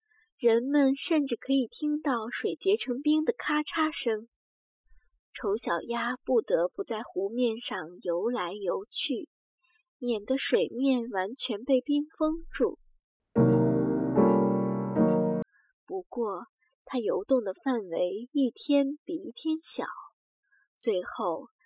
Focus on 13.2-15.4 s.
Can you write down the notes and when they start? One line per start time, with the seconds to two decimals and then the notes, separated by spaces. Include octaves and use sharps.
13.35 C2 C3 D#3 F#3 A#3
14.15 G3 A#3 C#4 F4 A4
14.96 D#3 F#3 A#3 D#4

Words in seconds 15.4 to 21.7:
不过，它游动的范围一天比一天小。最后，